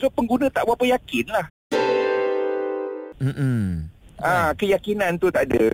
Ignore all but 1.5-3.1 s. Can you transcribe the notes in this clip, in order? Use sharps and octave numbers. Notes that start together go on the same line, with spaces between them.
C#4 D#4 G4 A4 B4 C5